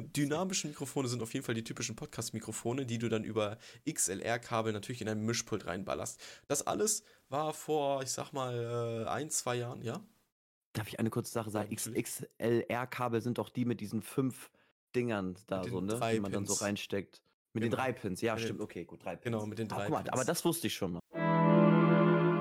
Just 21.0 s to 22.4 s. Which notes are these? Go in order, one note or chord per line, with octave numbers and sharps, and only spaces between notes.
E3 G#3 D4 E4
F4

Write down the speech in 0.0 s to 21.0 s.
dynamischen Mikrofone sind auf jeden Fall die typischen Podcast-Mikrofone, die du dann über XLR-Kabel natürlich in ein Mischpult reinballerst. Das alles war vor, ich sag mal, äh, ein, zwei Jahren, ja? Darf ich eine kurze Sache sagen? XLR-Kabel sind doch die mit diesen fünf Dingern da so, ne? Die man dann so reinsteckt. Mit Genau. den drei Pins, ja, Mit den- stimmt, okay, gut, drei Pins. Genau, mit den Ah, drei guck mal, Pins. aber das wusste ich schon mal.